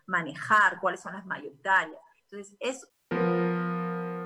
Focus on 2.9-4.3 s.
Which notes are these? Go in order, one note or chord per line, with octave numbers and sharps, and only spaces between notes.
F3 B3 A#4